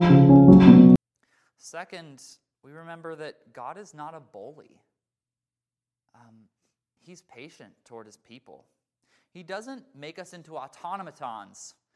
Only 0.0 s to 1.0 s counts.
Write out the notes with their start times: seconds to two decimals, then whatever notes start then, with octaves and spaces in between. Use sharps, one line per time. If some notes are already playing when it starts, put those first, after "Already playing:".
Already playing: F3
0.10 C#3
0.29 C#4
0.48 F#3
0.67 B2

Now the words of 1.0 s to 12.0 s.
Second, we remember that God is not a bully. Um, he's patient toward his people. He doesn't make us into automatons